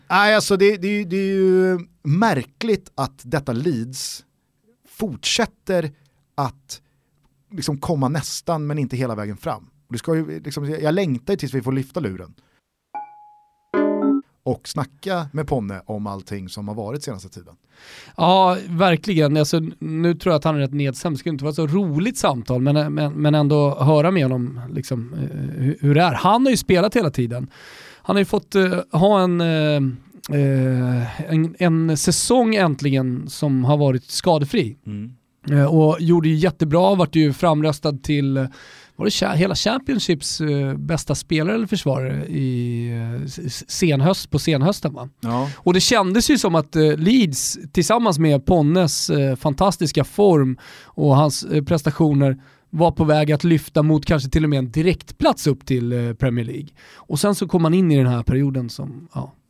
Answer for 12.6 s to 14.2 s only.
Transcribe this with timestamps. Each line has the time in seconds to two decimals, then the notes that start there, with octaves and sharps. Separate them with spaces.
12.95 G#5
13.74 G#3 D4 F#4 G#4
14.02 C#4 E6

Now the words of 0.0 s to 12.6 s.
Nej, alltså det, det, det är ju märkligt att detta Leeds fortsätter att liksom komma nästan men inte hela vägen fram. Det ska ju, liksom, jag längtar tills vi får lyfta luren